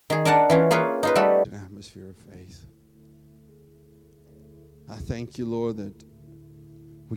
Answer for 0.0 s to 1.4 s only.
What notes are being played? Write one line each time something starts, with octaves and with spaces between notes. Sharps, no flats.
D#3 G#4
D4 A#4 D5 F#5 A5
E3 C#4 F4
A#3 F4 G#4 B4 C#5
D#4 F4 B4
G3 A3 F#4 A4 B5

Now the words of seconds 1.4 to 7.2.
an atmosphere of faith. I thank you, Lord, that we